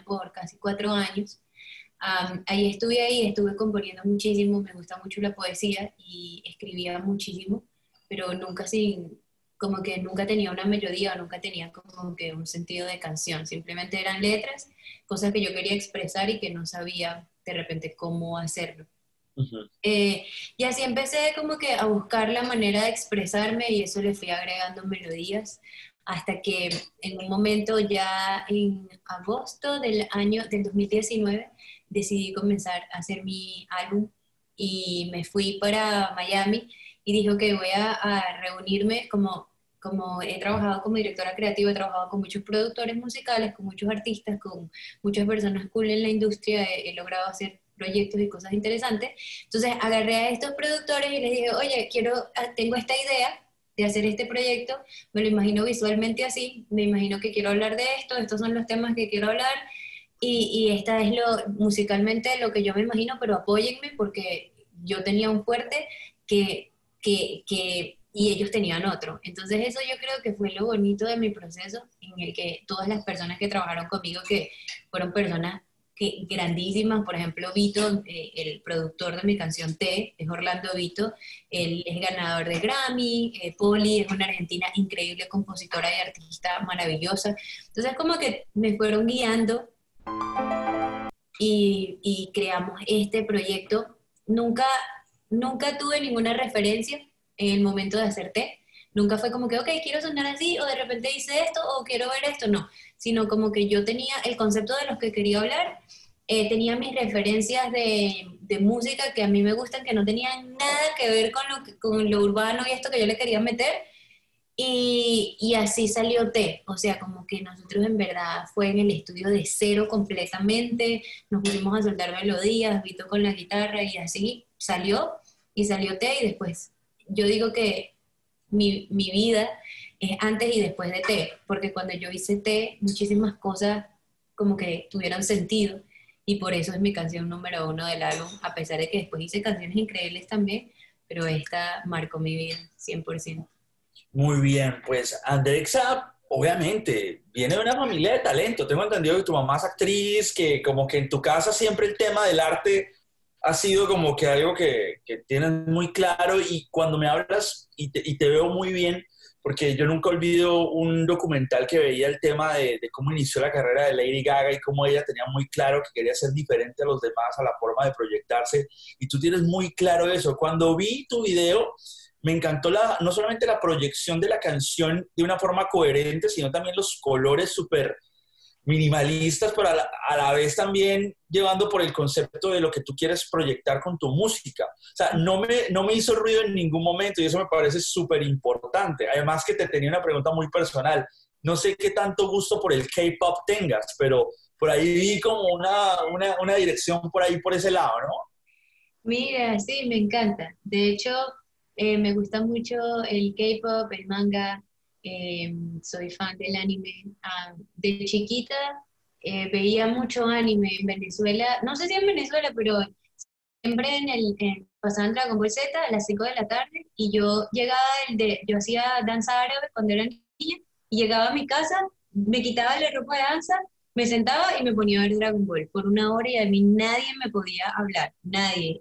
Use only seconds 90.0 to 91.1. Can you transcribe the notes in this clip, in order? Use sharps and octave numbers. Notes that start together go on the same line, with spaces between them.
A2 C6
D6
A3 C4 G5
E5
A2 G5
E5
G5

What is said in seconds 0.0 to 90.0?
por casi cuatro años. ahí estuve ahí, estuve componiendo muchísimo, me gusta mucho la poesía y escribía muchísimo, pero nunca sin, como que nunca tenía una melodía, nunca tenía como que un sentido de canción, simplemente eran letras, cosas que yo quería expresar y que no sabía de repente cómo hacerlo. Eh, y así empecé como que a buscar la manera de expresarme y eso le fui agregando melodías hasta que en un momento ya en agosto del año del 2019 decidí comenzar a hacer mi álbum y me fui para Miami y dije que voy a, a reunirme como como he trabajado como directora creativa, he trabajado con muchos productores musicales, con muchos artistas, con muchas personas cool en la industria, he, logrado hacer proyectos y cosas interesantes. Entonces agarré a estos productores y les dije, oye, quiero, ah, tengo esta idea de hacer este proyecto, me lo imagino visualmente así, me imagino que quiero hablar de esto, estos son los temas que quiero hablar y, y esta es lo musicalmente lo que yo me imagino, pero apóyenme porque yo tenía un fuerte que, que, que y ellos tenían otro. Entonces eso yo creo que fue lo bonito de mi proceso, en el que todas las personas que trabajaron conmigo, que fueron personas que, grandísimas, por ejemplo, Vito, eh, el productor de mi canción T, es Orlando Vito, él es ganador de Grammy, eh, Poli es una argentina increíble, compositora y artista maravillosa. Entonces como que me fueron guiando